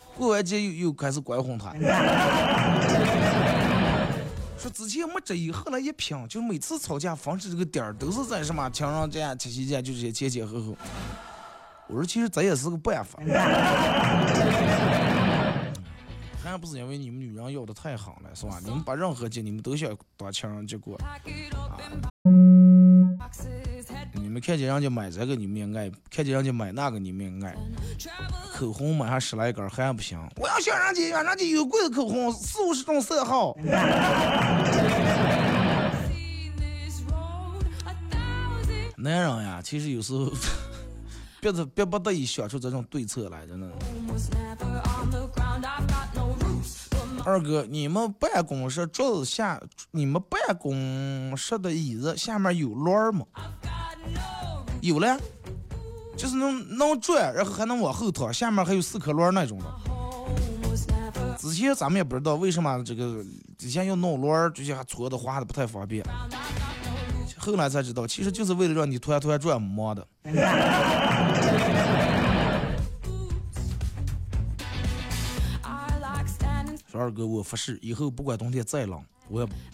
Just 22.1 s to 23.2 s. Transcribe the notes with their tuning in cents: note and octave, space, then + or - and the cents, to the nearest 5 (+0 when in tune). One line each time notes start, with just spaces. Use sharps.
F#3 -20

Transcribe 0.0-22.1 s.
过完节又又开始关哄她。说之前没这意，后来一拼，就每次吵架分手这个点儿都是在什么情人节、七夕节，就这些前前后后。我说其实这也是个办法，还不是因为你们女人要的太狠了，是吧？你们把任何节你们都想当情人节过，啊，